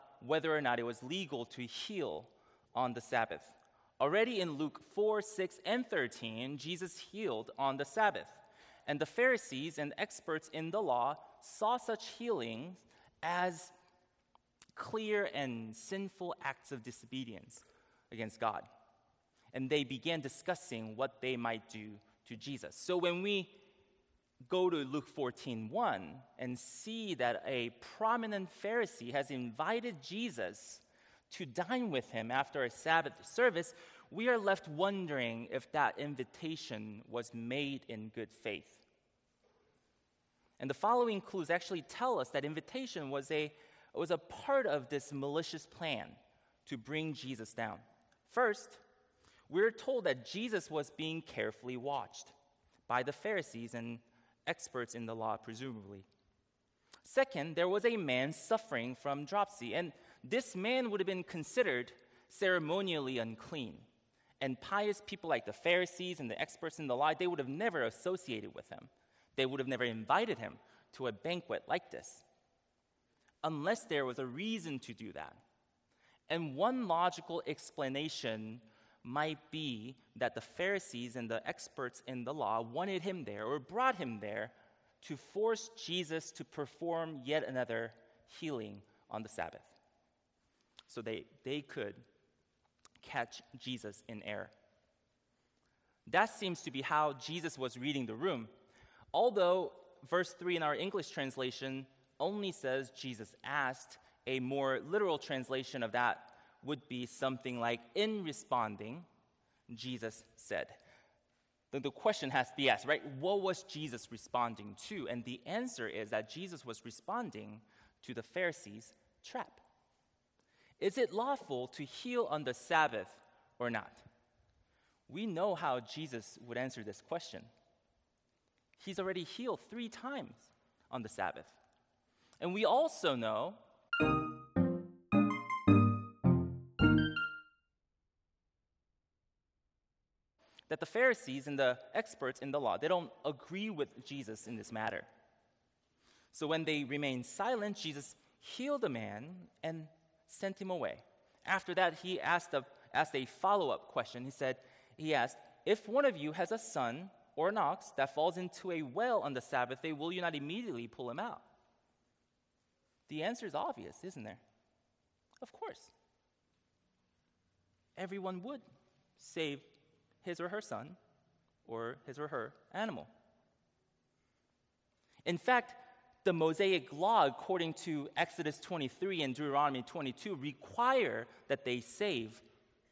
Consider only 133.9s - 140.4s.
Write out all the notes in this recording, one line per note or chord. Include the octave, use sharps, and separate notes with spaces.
F6
C2 C3 D#3 A#3 D#4 D#6
G2 F3 C4
A#2 G#3 D4 D#6
C6
C6
G#2 G3 A#3 D4 D#6
F2 C3 F3
A#1 G#2 D#3 A#3 D#4 F6
G6
F6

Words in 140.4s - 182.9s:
that the Pharisees and the experts in the law, they don't agree with Jesus in this matter. So when they remained silent, Jesus healed the man and sent him away. After that, he asked a, asked a follow up question. He said, He asked, If one of you has a son or an ox that falls into a well on the Sabbath day, will you not immediately pull him out? The answer is obvious, isn't there? Of course. Everyone would save his or her son or his or her animal. In fact, the Mosaic law, according to Exodus 23 and Deuteronomy 22, require that they save